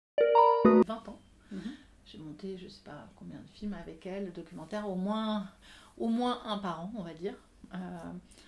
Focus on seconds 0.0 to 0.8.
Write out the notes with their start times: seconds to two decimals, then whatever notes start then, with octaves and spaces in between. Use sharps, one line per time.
0.18 A#4 D5
0.35 A#5 B5
0.65 A3 F#4 B4 D#6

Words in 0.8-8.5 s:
20 ans. Mhm. J'ai monté, je sais pas combien de films avec elle, documentaires, au moins, au moins un par an, on va dire. Euh,